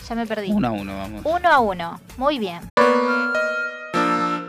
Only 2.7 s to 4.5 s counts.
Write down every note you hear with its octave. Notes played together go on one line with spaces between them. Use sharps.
A#3 B3 B4 C#5 D5
F6
D#5
F3 A#3 D4 E6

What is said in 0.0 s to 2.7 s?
Ya me perdí. Uno a uno, vamos. Uno a uno. Muy bien.